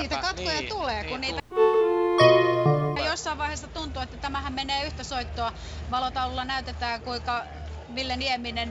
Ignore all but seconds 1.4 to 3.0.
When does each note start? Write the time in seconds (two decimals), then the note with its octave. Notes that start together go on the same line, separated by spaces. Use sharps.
1.52 F#4 A4
1.82 F4
2.18 B2 D#5 C#6
2.66 D3